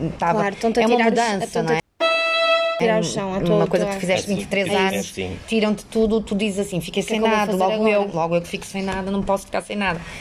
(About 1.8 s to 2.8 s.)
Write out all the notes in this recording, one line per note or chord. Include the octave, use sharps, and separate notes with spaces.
E5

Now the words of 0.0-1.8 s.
estava Claro, é uma mudança, não a é?